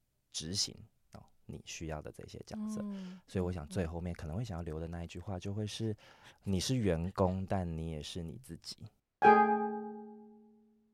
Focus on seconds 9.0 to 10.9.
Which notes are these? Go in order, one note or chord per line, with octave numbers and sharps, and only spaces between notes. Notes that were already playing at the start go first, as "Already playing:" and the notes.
A3 G#4 G5 G#5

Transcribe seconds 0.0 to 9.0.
执行哦你需要的这些角色。嗯，所以我想最后面可能会想要留的那一句话，就会是：你是员工，但你也是你自己；